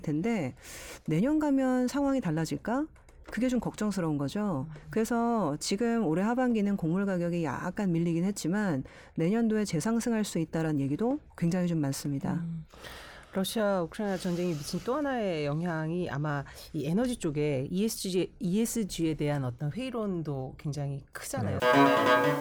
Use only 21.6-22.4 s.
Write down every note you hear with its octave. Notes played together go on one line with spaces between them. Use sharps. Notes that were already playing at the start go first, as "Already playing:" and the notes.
B2
C#3
B2
A2
B2
D3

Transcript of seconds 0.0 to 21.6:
텐데 내년 가면 상황이 달라질까? 그게 좀 걱정스러운 거죠. 그래서 지금 올해 하반기는 곡물 가격이 약간 밀리긴 했지만 내년도에 재상승할 수 있다라는 얘기도 굉장히 좀 많습니다. 러시아 우크라이나 전쟁이 미친 또 하나의 영향이 아마 이 에너지 쪽에 ESG ESG에 대한 어떤 회의론도 굉장히 네, 크잖아요.